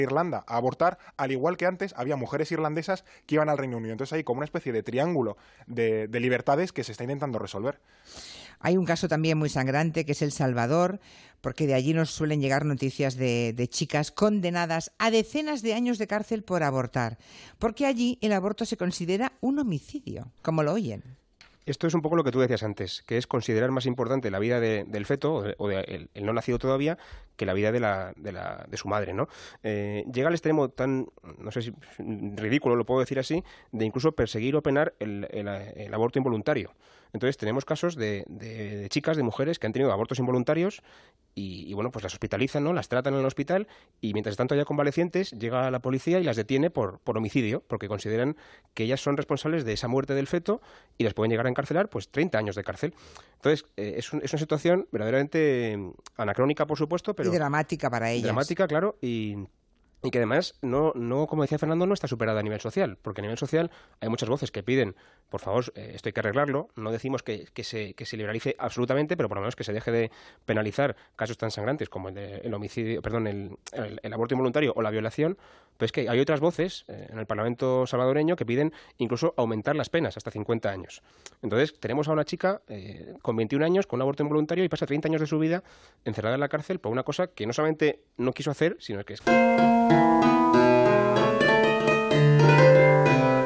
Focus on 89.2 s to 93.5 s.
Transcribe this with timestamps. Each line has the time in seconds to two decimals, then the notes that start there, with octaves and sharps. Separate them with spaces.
89.27 A#3 C5
89.58 A#3
89.90 E3
90.22 B3
90.53 B2
90.85 G#3
91.16 A3 C#5
91.41 D5
91.48 A3
91.63 D#5
91.80 A3
91.87 D#5
92.11 D3 D#5
92.39 G3 A#4
92.49 B4
92.58 C5
92.75 G3
93.06 C3 B4